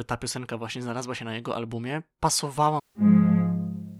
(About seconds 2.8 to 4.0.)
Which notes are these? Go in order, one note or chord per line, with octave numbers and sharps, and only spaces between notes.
G#2 F3 G#3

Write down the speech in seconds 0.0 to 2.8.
ta piosenka właśnie znalazła się na jego albumie. Pasowała